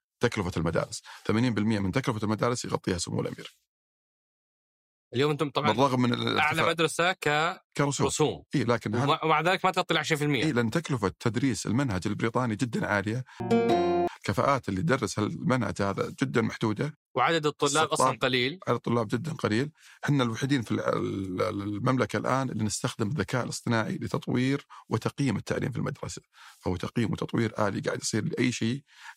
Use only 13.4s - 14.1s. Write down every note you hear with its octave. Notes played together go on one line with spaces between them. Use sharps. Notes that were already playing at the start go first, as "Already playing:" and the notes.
Already playing: A#2 F#3
A#3
F#2 F3 F4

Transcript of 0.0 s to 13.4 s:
تكلفة المدارس. 80% من تكلفة المدارس يغطيها سمو الأمير. اليوم أنتم طبعا بالرغم من أعلى مدرسة ك كرسوم. رسوم. اي لكن ومع ذلك ما تغطي 20% اي لأن تكلفة تدريس المنهج البريطاني جدا عالية،